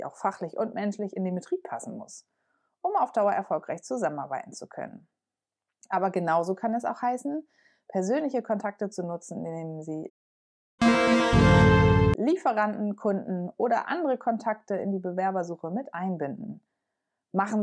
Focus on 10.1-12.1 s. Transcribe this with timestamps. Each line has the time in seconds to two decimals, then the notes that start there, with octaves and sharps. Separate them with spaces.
10.82 A#3 E4 C5
11.32 A1 F#2 D3 A4 C5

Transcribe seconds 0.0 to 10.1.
auch fachlich und menschlich in den Betrieb passen muss, um auf Dauer erfolgreich zusammenarbeiten zu können. Aber genauso kann es auch heißen, persönliche Kontakte zu nutzen, indem Sie